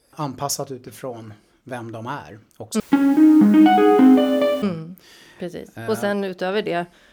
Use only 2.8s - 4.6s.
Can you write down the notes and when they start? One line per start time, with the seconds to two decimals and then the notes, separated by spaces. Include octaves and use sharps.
2.93 C#4
3.17 D#4
3.41 G#3
3.54 D#4
3.66 F#5
3.78 G#4
3.99 C4
4.17 D5
4.42 D5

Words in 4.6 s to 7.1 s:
Mm, precis. Eh. Och sen utöver det,